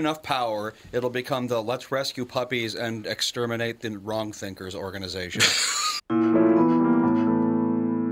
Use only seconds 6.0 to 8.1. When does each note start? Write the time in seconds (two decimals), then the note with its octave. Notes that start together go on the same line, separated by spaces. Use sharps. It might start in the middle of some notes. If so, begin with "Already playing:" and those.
6.10 A#2 E4
6.32 F3 A3 C#4 E4
6.57 E3 B3
6.79 G3
6.84 A#3
7.04 A2
7.27 E3 A3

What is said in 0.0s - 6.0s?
enough power, it'll become the Let's Rescue Puppies and Exterminate the Wrong Thinkers organization.